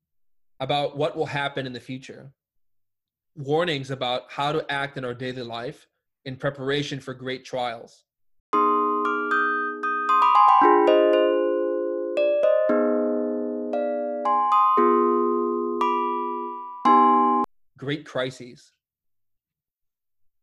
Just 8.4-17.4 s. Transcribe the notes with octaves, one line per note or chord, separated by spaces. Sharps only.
B3 D#4 G#4 C6 D#6
D6 F6
D#6 G6
D#6 G6
C6 D#6
B5 D6
G#5 C6
G5 B5
D4 F4 G#4
C5 D#5
C5
D5
C5 D#5
B3 D#4 G#4
D5 F5
G#5 C6
C6 D#6
B3 F4 G#4
B5 D6
B3 D#4 G4 G#5 C6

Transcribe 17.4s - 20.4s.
great crises.